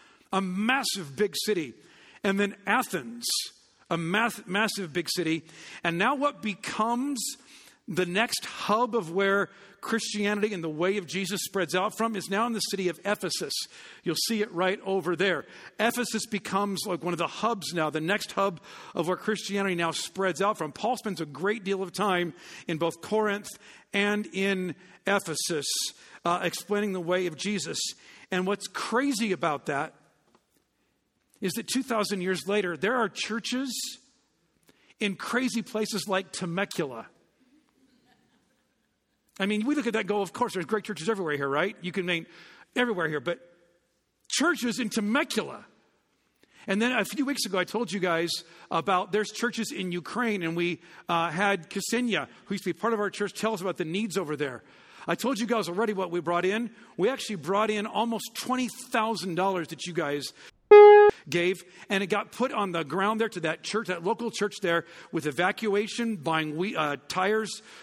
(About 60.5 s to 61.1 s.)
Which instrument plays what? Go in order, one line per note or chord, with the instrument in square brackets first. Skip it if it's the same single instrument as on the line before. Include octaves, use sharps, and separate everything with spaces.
[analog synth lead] G#4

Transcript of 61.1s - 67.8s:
gave, and it got put on the ground there to that church, that local church there, with evacuation, buying we, uh, tires